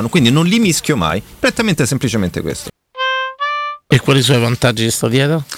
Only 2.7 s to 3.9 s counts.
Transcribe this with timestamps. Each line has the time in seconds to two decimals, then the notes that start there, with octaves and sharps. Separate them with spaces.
2.97 C5
3.41 D5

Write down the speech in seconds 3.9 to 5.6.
E quali sono i vantaggi di questa dieta?